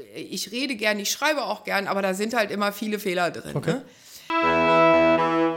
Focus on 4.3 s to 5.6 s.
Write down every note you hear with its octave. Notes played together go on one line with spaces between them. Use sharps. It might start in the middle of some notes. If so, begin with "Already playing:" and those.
Already playing: E4
E2
E3
E2
E3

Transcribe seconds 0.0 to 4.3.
ich rede gern, ich schreibe auch gern, aber da sind halt immer viele Fehler drin. Okay. Ne?